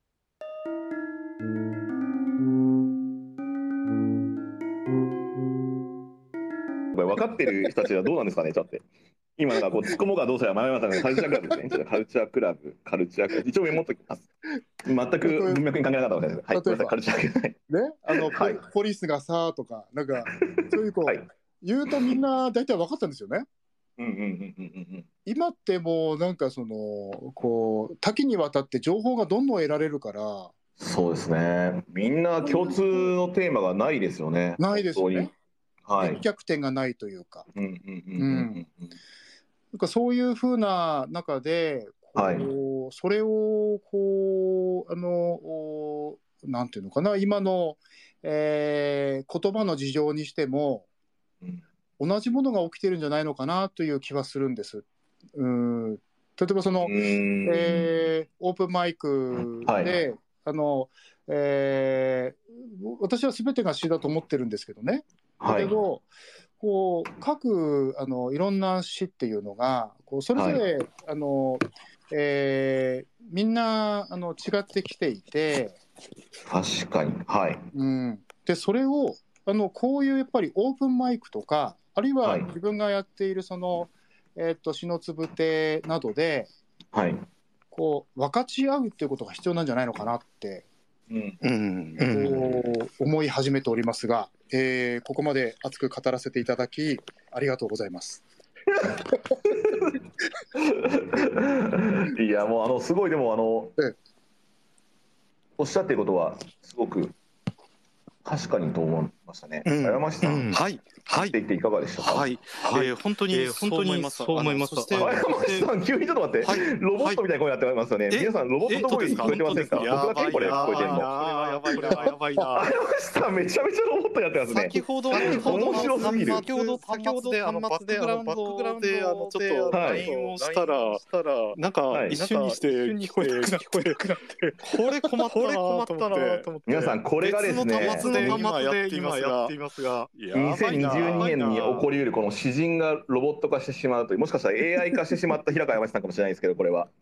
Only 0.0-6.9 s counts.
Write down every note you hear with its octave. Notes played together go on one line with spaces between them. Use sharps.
D#5
E4
D#4
A2 D#4
E4
D#4
C4
C#4
C4
C4
C3
C#4
C#4
C#4
A2 C#4
D#4
E4
C3 F#4
F#4
C3
E4
D#4
C#4